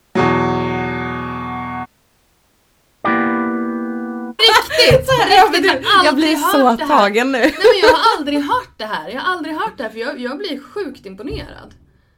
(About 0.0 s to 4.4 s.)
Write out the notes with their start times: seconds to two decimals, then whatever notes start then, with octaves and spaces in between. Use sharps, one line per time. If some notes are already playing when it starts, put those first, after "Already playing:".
0.15 E2 B2 F#3
3.04 A#3 B3 E4 G4 D5